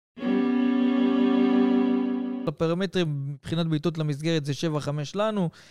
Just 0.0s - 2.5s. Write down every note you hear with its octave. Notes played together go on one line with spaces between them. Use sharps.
G3 B3 C#4